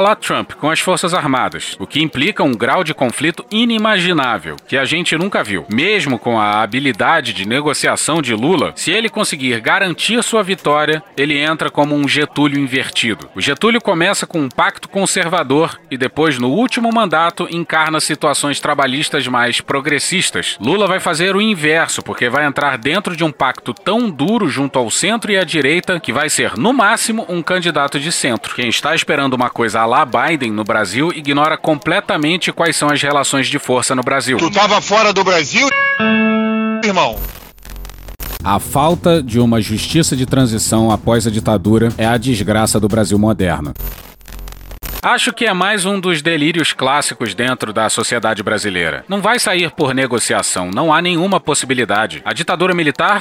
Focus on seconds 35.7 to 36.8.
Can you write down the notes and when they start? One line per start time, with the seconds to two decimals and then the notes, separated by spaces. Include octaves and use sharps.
35.71 C#5
36.00 A3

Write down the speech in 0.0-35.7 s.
la Trump com as Forças Armadas, o que implica um grau de conflito inimaginável que a gente nunca viu. Mesmo com a habilidade de negociação de Lula, se ele conseguir garantir sua vitória, ele entra como um Getúlio invertido. O Getúlio começa com um pacto conservador e depois, no último mandato, encarna situações trabalhistas mais progressistas. Lula vai fazer o inverso, porque vai entrar dentro de um pacto tão duro junto ao centro e à direita que vai ser, no máximo, um candidato de centro. Quem está esperando uma coisa a lá Biden no Brasil ignora completamente quais são as relações de força no Brasil. Tu tava fora do Brasil,